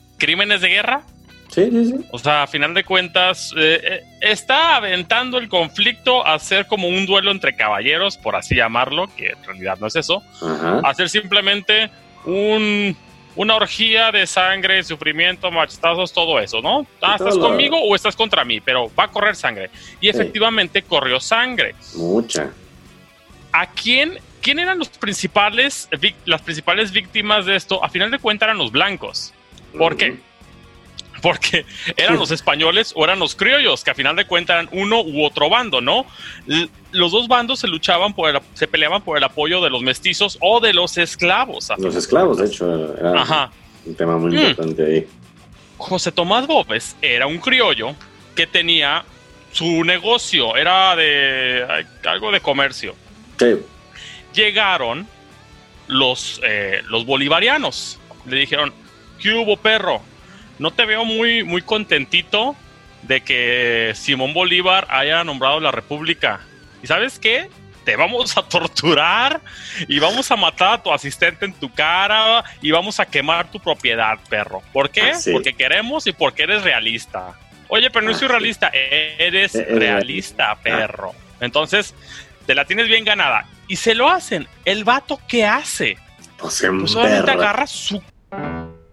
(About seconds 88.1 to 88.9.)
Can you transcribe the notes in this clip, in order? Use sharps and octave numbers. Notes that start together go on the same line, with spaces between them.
G3
D3
E2